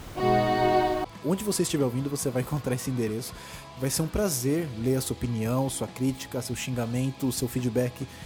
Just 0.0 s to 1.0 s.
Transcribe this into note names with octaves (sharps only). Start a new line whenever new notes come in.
B2 G#3 D#4 F#4